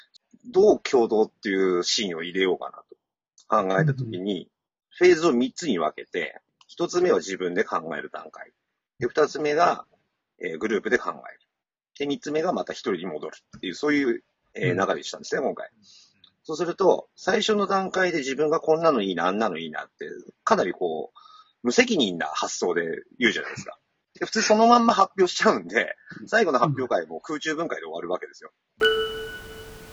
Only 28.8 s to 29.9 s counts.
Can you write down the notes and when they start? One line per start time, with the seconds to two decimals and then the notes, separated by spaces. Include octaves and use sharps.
28.81 A4 F#6 F#7